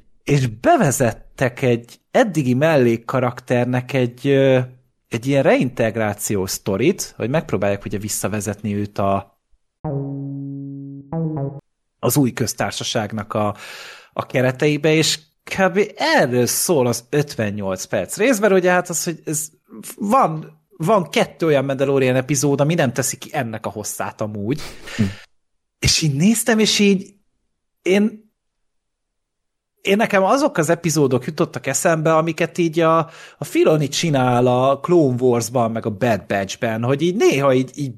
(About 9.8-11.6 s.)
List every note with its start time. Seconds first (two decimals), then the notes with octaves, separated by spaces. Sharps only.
9.85 D#3
9.90 C#3
11.12 E3
11.24 D#3
11.37 C#3